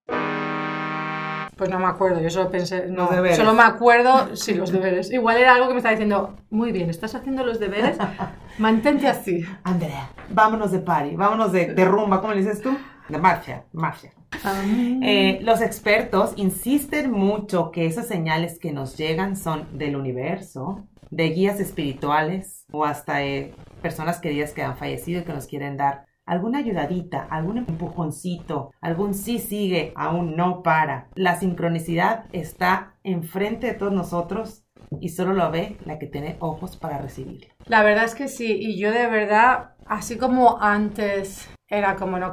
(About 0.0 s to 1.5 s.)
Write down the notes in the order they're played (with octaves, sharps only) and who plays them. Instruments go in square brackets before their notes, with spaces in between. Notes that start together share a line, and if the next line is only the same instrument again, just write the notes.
[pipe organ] D#3 G3 [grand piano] B3 D#4 G#4 B4 D5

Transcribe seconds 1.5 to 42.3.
Pues no me acuerdo, yo solo pensé, no, Los deberes. solo me acuerdo, sí, los deberes. Igual era algo que me estaba diciendo, muy bien, estás haciendo los deberes, mantente así. Andrea, vámonos de party, vámonos de, de rumba, ¿cómo le dices tú? De marcha, Eh, los expertos insisten mucho que esas señales que nos llegan son del universo, de guías espirituales o hasta personas queridas que han fallecido y que nos quieren dar alguna ayudadita, algún empujoncito, algún sí sigue, aún no para. La sincronicidad está enfrente de todos nosotros y solo lo ve la que tiene ojos para recibirla. La verdad es que sí, y yo de verdad, así como antes era como no